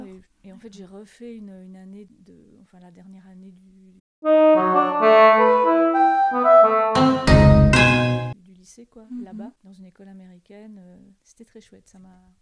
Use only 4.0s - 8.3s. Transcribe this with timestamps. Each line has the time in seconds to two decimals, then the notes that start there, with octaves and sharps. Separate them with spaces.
4.24 D#4
4.56 F#3
4.75 D4
5.02 A3
5.39 B4
5.66 E4
5.94 G5
6.33 B3
6.44 E5
6.63 A3
6.95 C4
7.27 F1 C#2 D#4
7.73 B2 C5 G#5